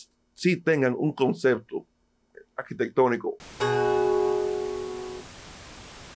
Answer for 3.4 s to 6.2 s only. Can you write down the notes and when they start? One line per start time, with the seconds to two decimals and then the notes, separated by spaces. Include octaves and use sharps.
3.60 B2 F#4 G#4